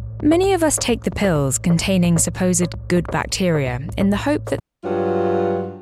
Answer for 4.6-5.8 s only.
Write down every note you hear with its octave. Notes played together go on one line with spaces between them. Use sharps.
G2 F#3 F4